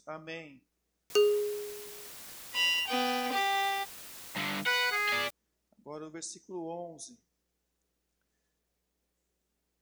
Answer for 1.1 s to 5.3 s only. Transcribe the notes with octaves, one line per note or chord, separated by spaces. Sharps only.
G#4
B5 F7
B3 G5
G4
G2 D3
B4 F#5
G#4
D5 G#5